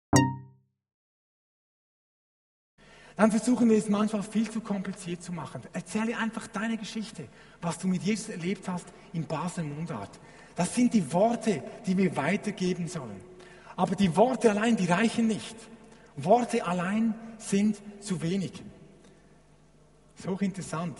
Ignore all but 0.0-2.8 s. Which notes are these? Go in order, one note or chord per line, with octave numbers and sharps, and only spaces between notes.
G2 C3 A#5